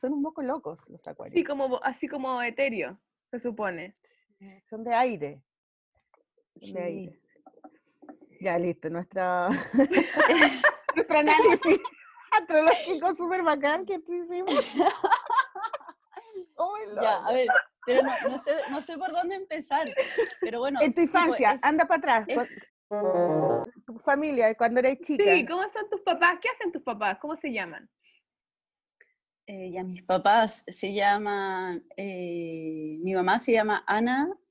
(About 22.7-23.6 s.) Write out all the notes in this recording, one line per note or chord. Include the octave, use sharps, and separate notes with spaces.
G#3
F#3
F3
D#3
C#3
A#2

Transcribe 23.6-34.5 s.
tu familia, cuando eres chica. Sí, ¿cómo son tus papás? ¿Qué hacen tus papás? ¿Cómo se llaman? Eh, ya mis papás se llaman, eh, mi mamá se llama Ana